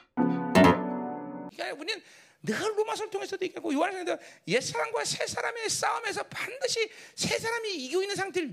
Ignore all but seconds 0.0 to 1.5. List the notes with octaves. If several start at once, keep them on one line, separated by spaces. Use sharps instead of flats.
C#3 F3 B3
F#2 F#3 B3 D4
F2